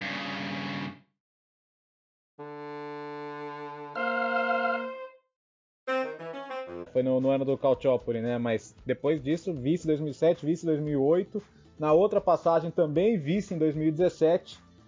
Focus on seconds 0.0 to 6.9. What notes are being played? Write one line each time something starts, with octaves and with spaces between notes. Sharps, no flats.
G2 C#3
D3
A#3 C5 F5 F6
C4
D#3
E3
C#4
C4
F2